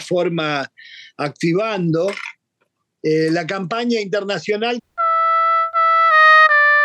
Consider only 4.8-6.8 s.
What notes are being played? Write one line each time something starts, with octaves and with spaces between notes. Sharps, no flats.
E5
E5
D#5
D5